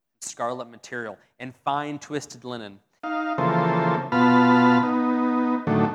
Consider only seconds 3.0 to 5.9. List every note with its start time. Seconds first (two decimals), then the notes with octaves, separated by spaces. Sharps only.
3.04 D#4 F5
3.38 C#3 E3 F3 A#3 A4 C5
4.12 B2 B3 F4 A5 B5 F6
4.83 B3 D#4
5.67 A2 D3 D#3 F#3 A3